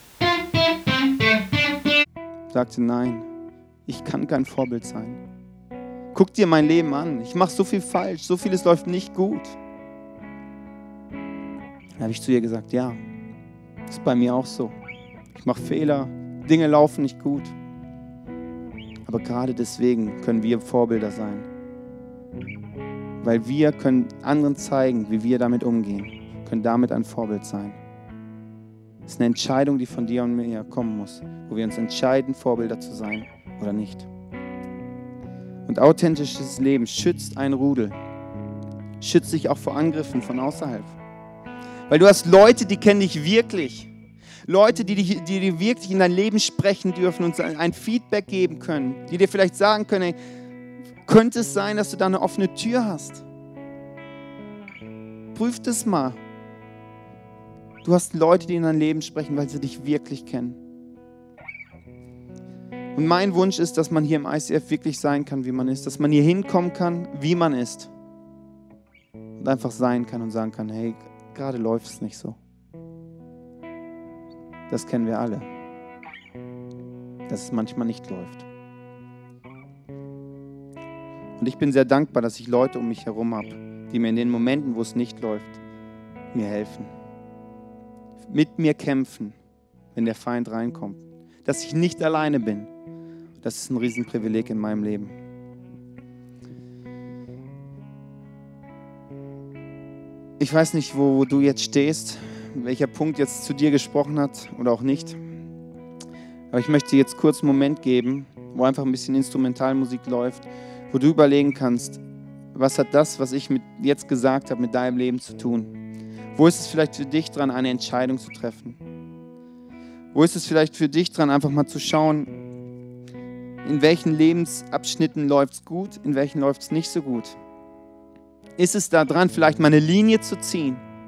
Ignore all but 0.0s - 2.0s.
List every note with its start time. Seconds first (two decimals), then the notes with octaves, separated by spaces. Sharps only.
0.22 F4
0.54 E4
0.88 C4
1.20 A3
1.53 D4
1.86 D4